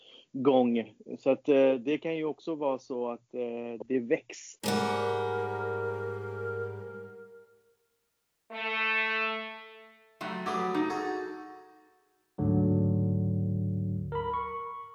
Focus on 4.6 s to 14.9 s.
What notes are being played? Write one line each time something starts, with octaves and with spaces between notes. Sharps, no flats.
G#2 G3 A#4 F#5
A3
F#3 G3 A3
F#3 A3 G4 G#4 B4
D#4
F#4 G#4 A4
D2 G#2 D3 F#3
A#4 B5
C#6